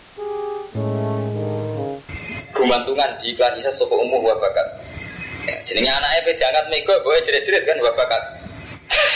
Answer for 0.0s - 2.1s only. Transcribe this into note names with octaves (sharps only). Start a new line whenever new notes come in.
G4 G#4
A2 D#3 G#3 A3 C#4
G2 D3 D#3
C#3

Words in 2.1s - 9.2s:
gumantungan di iklan Isa sapa umuh wa bakat. Ya, jenenge anake pe diangkat mego boe jerit-jerit kan wa bakat.